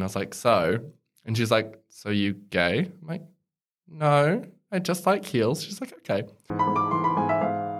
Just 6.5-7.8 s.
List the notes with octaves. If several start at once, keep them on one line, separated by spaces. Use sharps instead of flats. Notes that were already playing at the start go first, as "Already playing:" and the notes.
Already playing: G#2 E3
B5
G#2
D6
E3 C6
B5
G#2 G#5
E5
G#2 F5